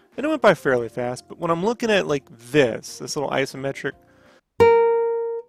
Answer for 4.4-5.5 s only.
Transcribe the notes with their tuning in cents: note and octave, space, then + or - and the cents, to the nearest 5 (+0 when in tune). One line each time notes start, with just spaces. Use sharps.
A#4 -10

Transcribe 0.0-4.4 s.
And it went by fairly fast. But when I'm looking at like this, this little isometric